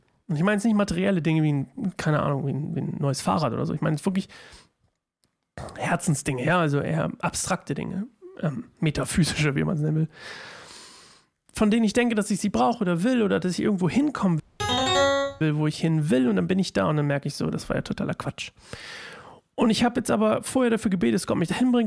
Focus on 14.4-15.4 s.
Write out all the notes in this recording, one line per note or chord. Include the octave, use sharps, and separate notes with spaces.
G#4
B3
C4
F#4
C#4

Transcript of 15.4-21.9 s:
will, wo ich hin will und dann bin ich da und dann merke ich so, das war ja totaler Quatsch. Und ich habe jetzt aber vorher dafür gebetet, dass Gott mich dahin bringt.